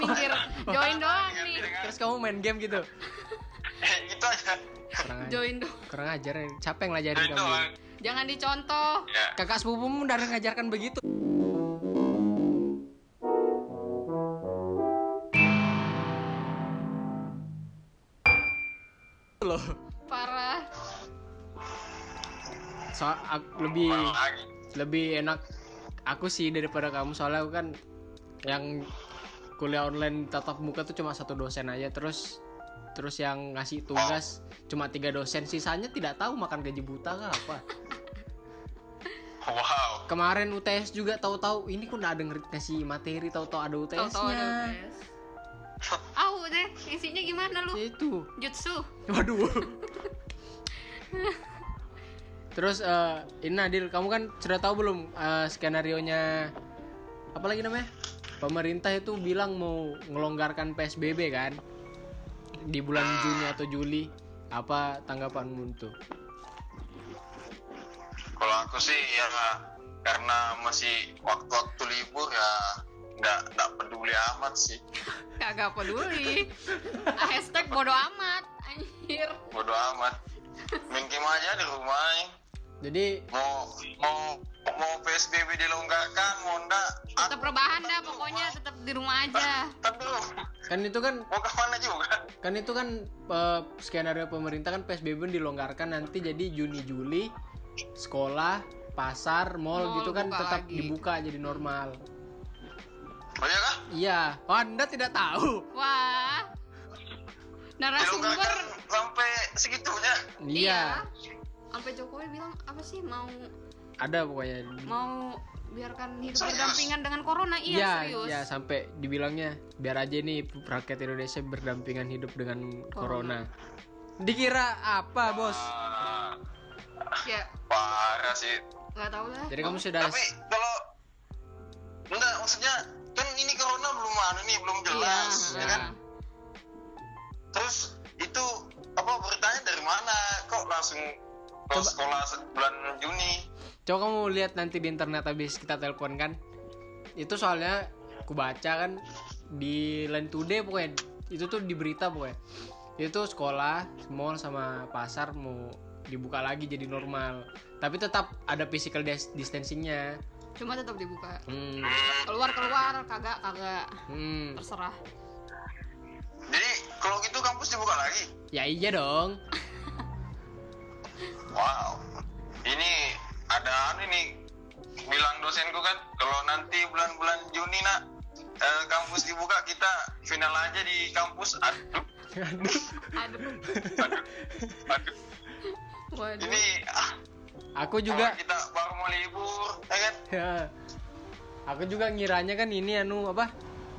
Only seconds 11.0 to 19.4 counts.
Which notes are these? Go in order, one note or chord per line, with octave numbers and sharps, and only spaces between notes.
G#1
G1
F#2
E3
F#2
C2
G#2
G1
C#2
B3 D#4 F4 F#4 A4 A#4
F#2 B2
E3
F#2
E4 G4
G#2 C3 D#3 E3 G#3 D7 E7
D7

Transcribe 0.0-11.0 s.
minggir, join doang nih, terus kamu main game gitu gitu aja. Kurang join doang. kurang ajar siapa yang ngajarin join kamu. doang. Jangan dicontoh, ya. Kakak sepupumu udah ngajarkan begitu